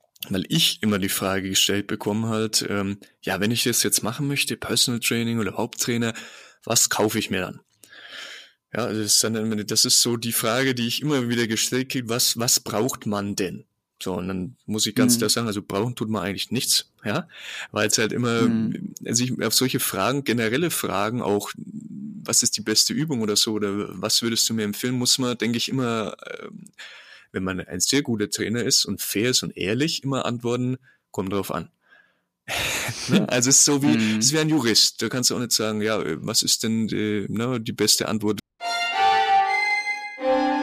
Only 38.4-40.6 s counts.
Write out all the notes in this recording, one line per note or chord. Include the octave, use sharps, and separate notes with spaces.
F5 A#5 F6
G4 A4 G5 A5 F#6
G#5 C7
C4 D4 G#5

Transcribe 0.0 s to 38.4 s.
weil ich immer die Frage gestellt bekomme halt, ähm, ja, wenn ich das jetzt machen möchte, Personal Training oder Haupttrainer, was kaufe ich mir dann? Ja, das ist, dann, das ist so die Frage, die ich immer wieder gestellt kriege, was, was braucht man denn? So, und dann muss ich ganz mhm. klar sagen, also brauchen tut man eigentlich nichts, ja, weil es halt immer, mhm. also ich, auf solche Fragen, generelle Fragen auch, was ist die beste Übung oder so, oder was würdest du mir empfehlen, muss man, denke ich, immer, ähm, wenn man ein sehr guter Trainer ist und fair ist und ehrlich, immer antworten, kommt drauf an. ne? Also es ist so wie, mhm. es wie ein Jurist. Da kannst du auch nicht sagen, ja, was ist denn die, ne, die beste Antwort